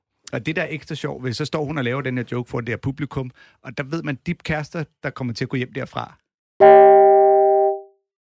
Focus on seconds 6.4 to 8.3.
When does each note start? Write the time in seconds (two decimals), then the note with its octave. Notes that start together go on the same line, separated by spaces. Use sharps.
6.60 G4 D#5 G5